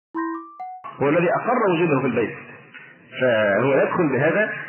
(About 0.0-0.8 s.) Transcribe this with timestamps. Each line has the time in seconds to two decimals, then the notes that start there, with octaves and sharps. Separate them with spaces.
0.15 E4 B5 C6 G6 A#6
0.34 D6
0.60 F#5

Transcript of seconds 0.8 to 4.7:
هو الذي أقر وجوده في البيت. فهو يدخل بهذا